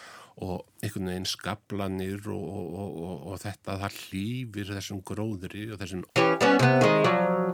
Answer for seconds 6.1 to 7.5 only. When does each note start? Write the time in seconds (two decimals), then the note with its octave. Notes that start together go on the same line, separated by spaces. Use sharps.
6.16 E3 C#4 G4
6.41 G3 B3 C#4
6.59 C3 B3
6.81 D#3 G#3
7.04 F3 F#3 D5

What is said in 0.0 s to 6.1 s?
og einhvern veginn skablanir og, og, og, og þetta það hlýfir þessum gróðri og þessum